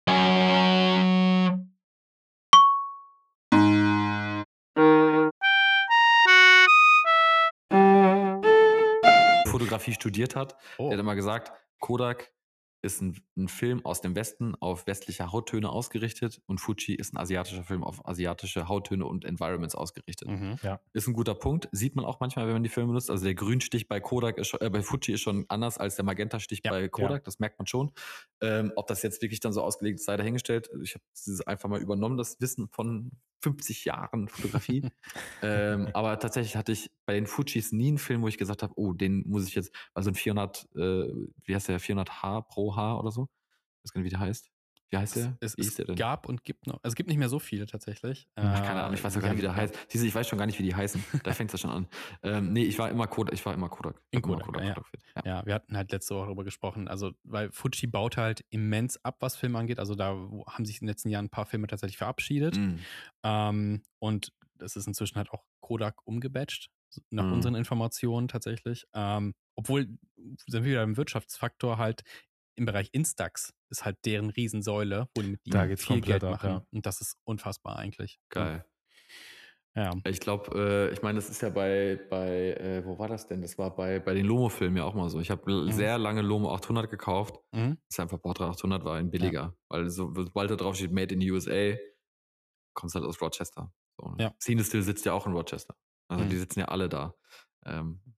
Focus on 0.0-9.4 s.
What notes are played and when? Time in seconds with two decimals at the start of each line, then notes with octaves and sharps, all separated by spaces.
0.08 F#3 G#5
2.53 C#6
3.52 G#2
4.76 D#3
5.43 G5
5.90 A#5
6.27 F#4
6.67 D#6
7.06 E5
7.72 G3
8.45 A4
9.04 F5